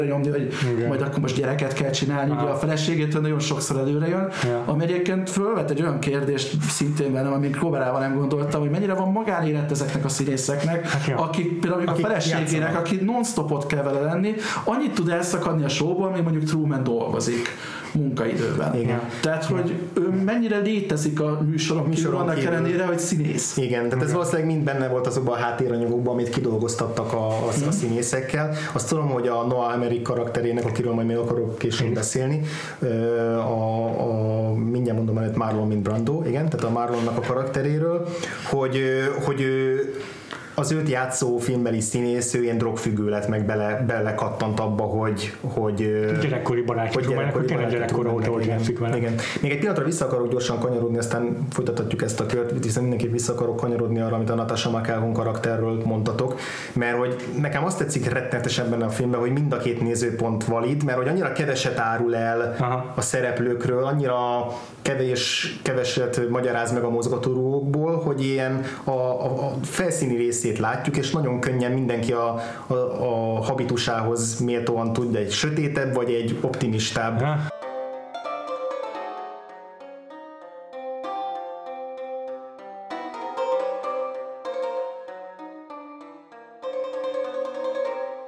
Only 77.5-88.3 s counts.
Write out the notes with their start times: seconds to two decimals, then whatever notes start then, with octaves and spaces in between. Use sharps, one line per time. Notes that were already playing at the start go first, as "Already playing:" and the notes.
Already playing: A3 D5 E5
77.62 C3
77.93 F#3
78.14 F5
78.24 D3 D5 E5
78.47 C5 D5
78.56 D3
78.71 B4 C#5
78.83 A3 A4
78.95 F#4 G#4
79.17 F#3
79.49 F#3
79.80 C#4
80.10 D#4
80.41 F3
80.73 C4
81.04 F3 F4 G4
81.35 F3
81.66 C4
81.97 C4
82.28 C3
82.59 G3
82.90 B3 E4 F#4
83.14 G#4 A#4
83.21 C3
83.37 A#4 C5
83.52 G3
83.59 B4 C#5
83.83 C3 C5 D5
84.14 C3
84.45 A#3 C5
84.54 C#5
84.62 A#4 C5
84.77 F#3
85.08 F#3
85.39 D#4
85.70 D4
86.01 E3
86.32 A#3
86.62 D3 C5
86.73 C#5
86.84 C5
86.93 D3 C#5
87.04 C5
87.14 C#5
87.24 B3 C5
87.34 C#5
87.45 C5
87.54 D#4 C#5
87.64 C5
87.75 C#5
87.85 C3 A#4 C5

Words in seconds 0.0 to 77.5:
nyomni, hogy Igen. majd akkor most gyereket kell csinálni, ugye a feleségétől nagyon sokszor előre jön, Ja. ami egyébként fölvet egy olyan kérdést szintén velem, amit próbálában nem gondoltam, hogy mennyire van magánélet ezeknek a színészeknek, Hát ja. akik például még a Akik feleségének, játszanak. aki non-stopot kell vele lenni, annyit tud elszakadni a showból, még mondjuk Truman dolgozik munkaidőben. Igen. Tehát, hogy ő mennyire létezik a műsoron Műsoron annak kívül. ellenére, hogy színész. Igen, tehát ez valószínűleg mind benne volt azokban a háttéranyagokban, amit kidolgoztattak a, a, a színészekkel. Azt tudom, hogy a Noah Emmerich karakterének, akiről majd még akarok később beszélni, a, a, mindjárt mondom előtt Marlon, mint Brando, igen, tehát a Marlonnak a karakteréről, hogy, hogy az őt játszó filmbeli színész, ő ilyen drogfüggő lett, meg bele, belekattant abba, hogy, hogy Gyerekkori barátja, hogy hogy tényleg barátja gyerekkora óta igen. játszik vele. Igen. Még egy pillanatra vissza akarok gyorsan kanyarodni, aztán folytatjuk ezt a kört, hiszen mindenképp vissza akarok kanyarodni arra, amit a Natasha McElhone karakterről mondtatok, mert hogy nekem azt tetszik rettenetesen benne a filmben, hogy mind a két nézőpont valid, mert hogy annyira keveset árul el Aha. a szereplőkről, annyira kevés, keveset magyaráz meg a mozgatórugókból, hogy ilyen a, a, a felszíni részét látjuk, és nagyon könnyen mindenki a, a, a habitusához méltóan tudja egy sötétebb, vagy egy optimistább Aha.